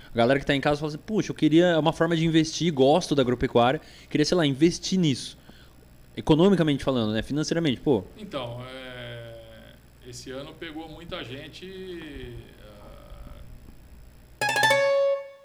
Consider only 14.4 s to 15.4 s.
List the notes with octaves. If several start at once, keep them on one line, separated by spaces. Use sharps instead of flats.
G#5
A5
G#5
A5
C#5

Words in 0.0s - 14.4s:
A galera que está em casa fala assim, puxa, eu queria é uma forma de investir, gosto da agropecuária, queria, sei lá, investir nisso. Economicamente falando, né? Financeiramente, pô, Então, é, esse ano pegou muita gente. ah,